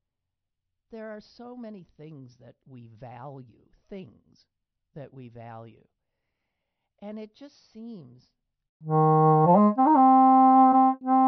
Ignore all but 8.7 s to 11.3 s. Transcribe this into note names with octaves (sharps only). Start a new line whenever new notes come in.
D#3
F3
G#3
C4
D#4
C4
C4
C4